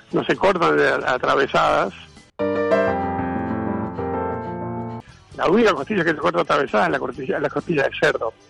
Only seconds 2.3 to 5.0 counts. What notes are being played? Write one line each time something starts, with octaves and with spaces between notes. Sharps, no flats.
G2 A#4 D5
G2 A#4 D5
G3 C5 E5
F2 G4
F2
F2
A2
A2
G3
F2
F2 G4 A#4
A3 A4 C5
A#2
F3
A#2
A3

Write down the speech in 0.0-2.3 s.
no se cortan de- atravesadas.